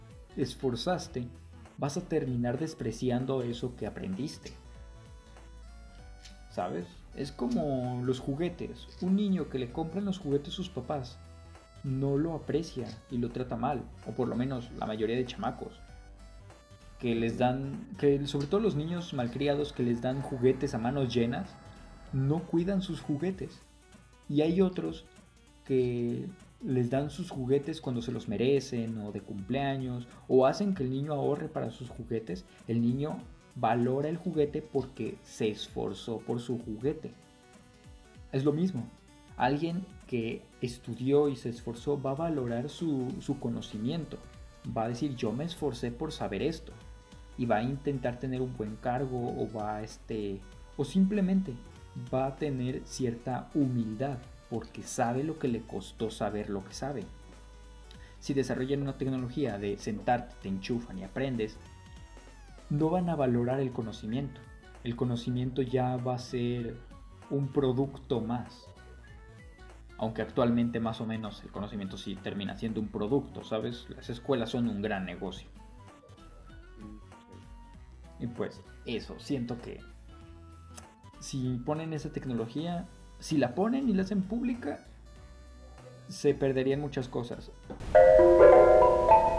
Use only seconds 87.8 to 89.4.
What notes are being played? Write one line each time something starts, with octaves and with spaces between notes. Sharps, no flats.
C5 D#5 F5
F4
F#4 G#4 B4 C5 D5
D#5 F#5
B5
E5 A5